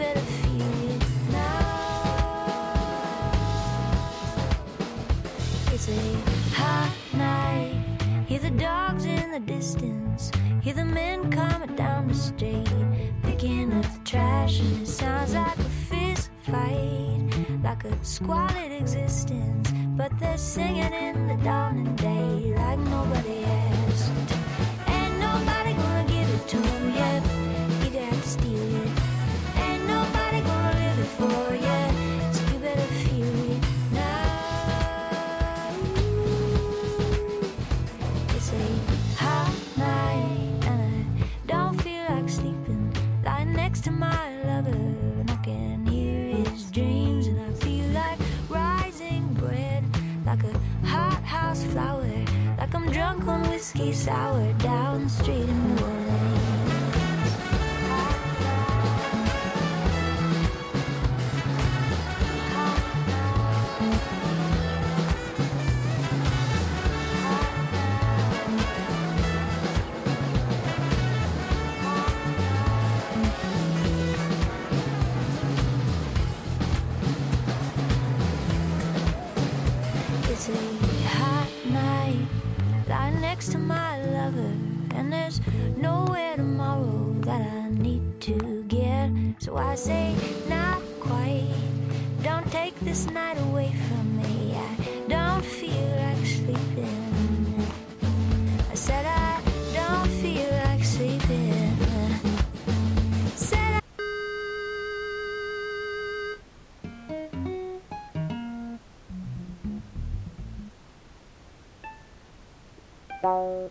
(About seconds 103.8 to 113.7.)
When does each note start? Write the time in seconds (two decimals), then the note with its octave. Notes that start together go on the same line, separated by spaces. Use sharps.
103.99 G#4 G6
106.84 A#3
107.09 D#4
107.33 F2
107.45 F#4
107.91 G#5
108.15 D#3
108.30 A#3
109.09 F#3
109.24 B2
109.36 F3
109.48 F3
109.64 C#2
109.78 G#2
109.95 D#1
110.13 G2
110.26 E3
110.38 A1
110.57 G#3
111.84 A5
113.10 G5
113.24 F#3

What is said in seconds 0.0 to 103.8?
better feel it now. It's a hot night. Hear the dogs in the distance. Hear the men coming down the street, picking up the trash, and it sounds like a fist fight, like a squalid existence. But they're singing in the dawning day like nobody asked. Ain't nobody gonna give it to you. You got to steal it. Ain't nobody gonna live it for you. Whiskey sour down the street in New to my lover, and there's nowhere tomorrow that I need to get. So I say, not quite. Don't take this night away from me. I don't feel like sleeping. I said I